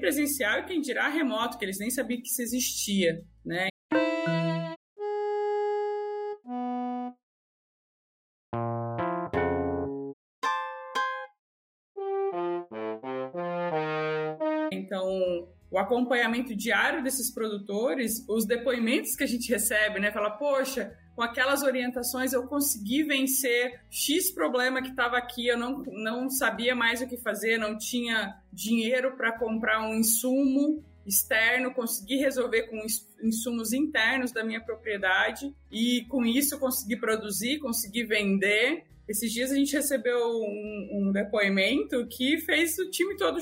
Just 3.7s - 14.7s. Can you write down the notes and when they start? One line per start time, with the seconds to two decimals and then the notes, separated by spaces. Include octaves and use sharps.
3.92 D#4 E4 C5
4.26 E3 F#6
4.99 G#4
6.47 B3
8.53 A#2
8.98 F3 E4
9.33 F2 C#3 F#5
10.43 C5 A5 D6
10.95 C5 G#5
11.97 G4
12.32 F3
12.71 A2
13.02 C3
13.34 F3
13.71 D#3
14.40 D#4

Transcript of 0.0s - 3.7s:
presencial e quem dirá remoto, que eles nem sabiam que isso existia, né?